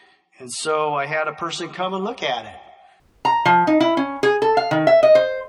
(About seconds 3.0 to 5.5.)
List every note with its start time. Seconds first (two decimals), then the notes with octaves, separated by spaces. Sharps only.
3.25 A#5
3.45 F3
3.67 D#4
3.80 E4
3.97 C#4
4.23 G#4
4.42 A4
4.57 F5
4.71 D#3
4.87 E5
5.03 D#5
5.15 C5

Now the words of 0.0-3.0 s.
And so I had a person come and look at it.